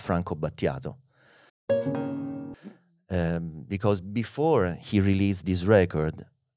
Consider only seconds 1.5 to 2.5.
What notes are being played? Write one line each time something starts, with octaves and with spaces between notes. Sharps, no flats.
A#2 A#3 C#5
C#3 C#4
D#3